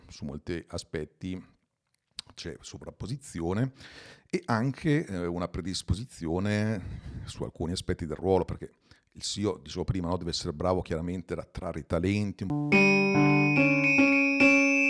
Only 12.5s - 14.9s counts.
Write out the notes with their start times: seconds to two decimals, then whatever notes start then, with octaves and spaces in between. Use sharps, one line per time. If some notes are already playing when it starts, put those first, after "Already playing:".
Already playing: D3
12.72 G3 C#7 D#7
13.14 D3
13.56 C#4 D7 E7
13.84 C#7 D#7
13.98 C#4
14.08 D7
14.12 C#7 D#7
14.40 C#4 D7 E7